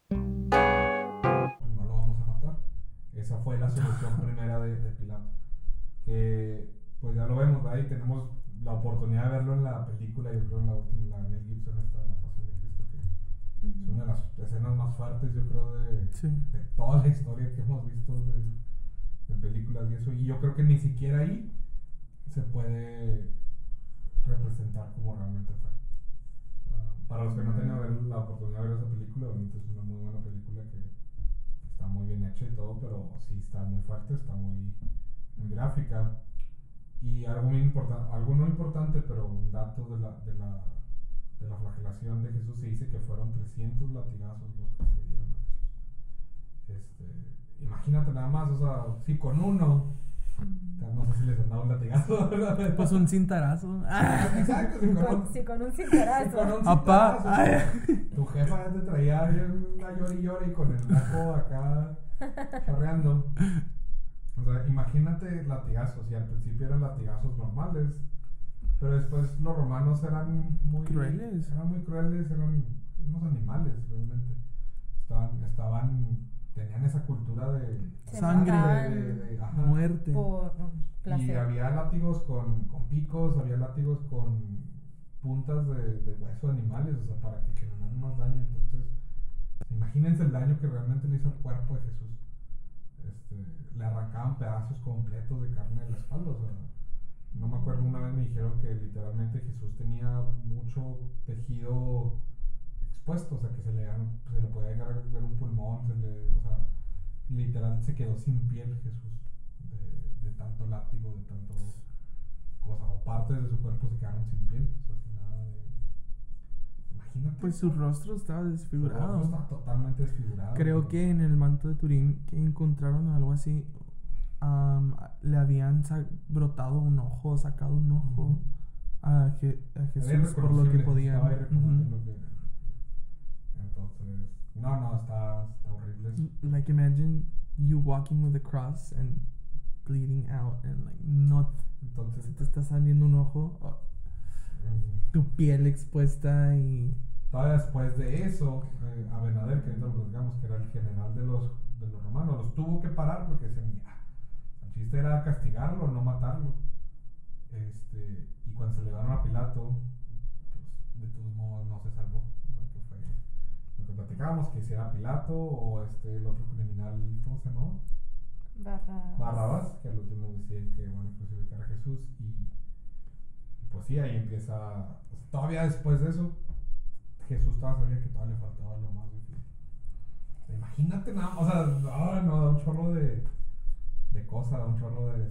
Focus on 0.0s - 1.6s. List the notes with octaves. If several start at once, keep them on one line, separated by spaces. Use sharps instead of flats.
B1 G3
G2 B3 G#4 C#5
G1 C3 F3 G4 G#5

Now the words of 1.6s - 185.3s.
pues, no lo vamos a matar. Esa fue la solución primera de, de Pilato. Que pues ya lo vemos, ¿verdad? Y tenemos la oportunidad de verlo en la película, yo creo en la última, la Mel Gibson, esta de La Pasión de Cristo, que es una de las escenas más fuertes, yo creo, de, Sí. de toda la historia que hemos visto de, de películas y eso. Y yo creo que ni siquiera ahí se puede representar como realmente fue. Ah, para los que no han tenido ver- la oportunidad de ver esa película, obviamente es una muy buena película que está muy bien hecha y todo, pero sí está muy fuerte, está muy, muy gráfica. Y algo, muy importa- algo no importante, pero un dato de la, de, la, de la flagelación de Jesús se dice que fueron 300 latigazos los que se dieron a Jesús. Este, imagínate nada más, o sea, si con uno, no sé si les han dado un latigazo. Pues un cintarazo. Exacto, si con un, Sí, con un si cintarazo. con un Apá, cintarazo, ay. tu jefa ya te traía bien una llori llori con el moco acá chorreando. O sea, imagínate latigazos, y al principio eran latigazos normales, pero después los romanos eran muy Crueles. Eran muy crueles, eran unos animales realmente. Estaban, estaban, tenían esa cultura de Se Sangre. de- de- ajá. Muerte. Por Y había látigos con, con picos, había látigos con puntas de, de hueso de animales, o sea, para que generaran más daño. Entonces, imagínense el daño que realmente le hizo al cuerpo de Jesús. Este, le arrancaban pedazos completos de carne de la espalda. O sea, no me acuerdo, una vez me dijeron que literalmente Jesús tenía mucho tejido expuesto, o sea, que se le, se le podía llegar a ver un pulmón, se le, o sea, literal se quedó sin piel Jesús de, de tanto látigo, de tanto cosa, o partes de su cuerpo se quedaron sin piel, o sea, sin nada de... Imagínate. Pues su rostro estaba su rostro desfigurado. está totalmente desfigurado. Creo que en el manto de Turín que encontraron algo así, am, le habían brotado un ojo, sacado un ojo Ujú. a, Je- a Jesús por lo que estaba irreconocible Ujú. lo que- Entonces, no, no, está, está horrible. eso. Like imagine you walking with a cross and bleeding out and like no Entonces, se te está saliendo un ojo, oh, tu piel expuesta y Todavía después de eso, eh, Abenader, que ahorita lo platicamos, que era el general de los, de los romanos, los tuvo que parar porque decían, ya, el chiste era castigarlo, no matarlo. Este, y cuando se le llevaron a Pilato, pues de todos modos no se salvó. O sea, que fue lo que platicábamos, que si era Pilato o este, el otro criminal, ¿cómo se llamaba? Barra. Barrabás, que al último deciden que a crucificar a Jesús y, y pues sí, ahí empieza, pues, todavía después de eso, Jesús todavía sabía que todavía le faltaba lo más difícil. Imagínate nada, o sea, ay, no, da un chorro de, de cosas, da un chorro de